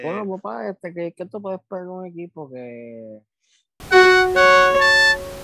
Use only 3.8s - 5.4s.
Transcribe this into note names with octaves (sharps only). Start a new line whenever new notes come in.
F#4 F#5
C#5 F#5
A5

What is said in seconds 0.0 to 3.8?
Bueno, papá, este, que, que tú puedes perder un equipo que